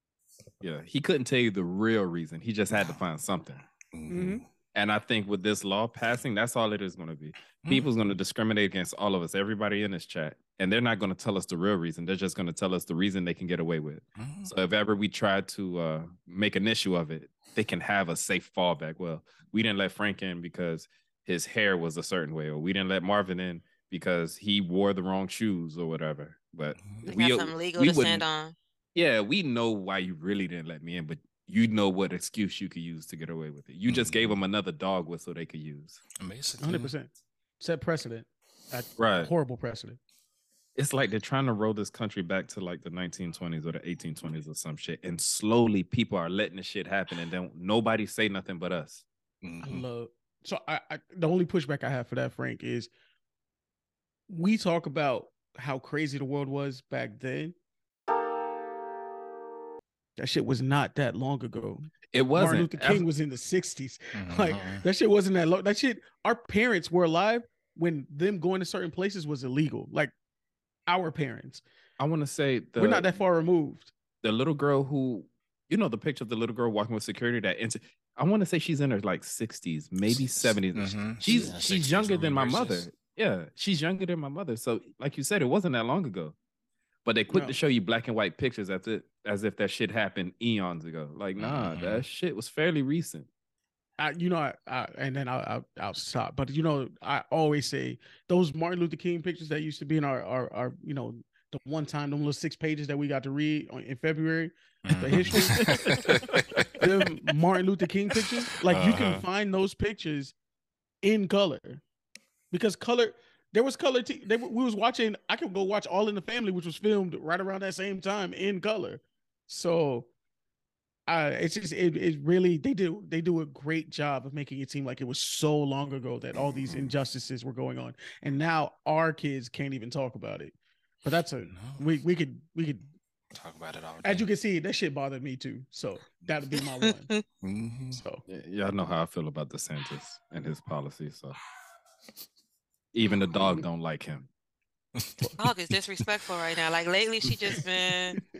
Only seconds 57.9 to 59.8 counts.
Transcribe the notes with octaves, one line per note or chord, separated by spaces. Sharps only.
A#3 D#4 G4 A4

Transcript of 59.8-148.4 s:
That shit was not that long ago. It wasn't. Martin Luther King was in the '60s. Like Mhm. that shit wasn't that long. That shit. Our parents were alive when them going to certain places was illegal. Like our parents. I want to say the, We're not that far removed. the little girl who, you know, the picture of the little girl walking with security that inter- I want to say she's in her like 60s, maybe 70s. Mhm. She's her she's younger than my mother. Yeah, she's younger than my mother. So, like you said, it wasn't that long ago. But they quick No. to show you black and white pictures as if as if that shit happened eons ago. Like, nah, Mhm. that shit was fairly recent. I, you know, I, I and then I'll, I'll I'll stop. But you know, I always say those Martin Luther King pictures that used to be in our our, our you know the one time them little six pages that we got to read in February. The history, the Martin Luther King pictures, like you can Uh-huh. find those pictures in color because color. There was color. T- they, we was watching. I could go watch All in the Family, which was filmed right around that same time in color. So uh it's just it, it really they do they do a great job of making it seem like it was so long ago that all these injustices were going on and now our kids can't even talk about it but that's a No. we we could we could Talk about it all. as you can see that shit bothered me too so that'll be my one Mhm. so Y- y'all know how I feel about DeSantis and his policy. So, even the dog don't like him. Dog is disrespectful right now. Like lately, she just been